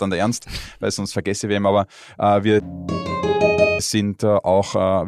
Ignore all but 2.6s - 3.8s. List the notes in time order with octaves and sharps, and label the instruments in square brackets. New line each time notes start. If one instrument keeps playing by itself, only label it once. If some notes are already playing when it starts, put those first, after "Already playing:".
Already playing: [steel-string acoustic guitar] F2 C#3
C#5
C5
G#4
D#5
D#5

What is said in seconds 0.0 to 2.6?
dann der Ernst, weil sonst vergesse ich wem, aber äh, wir